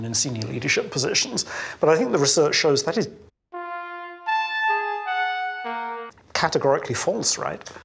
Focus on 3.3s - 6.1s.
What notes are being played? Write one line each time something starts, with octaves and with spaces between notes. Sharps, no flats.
F4
A5
G#4
F#5
A#3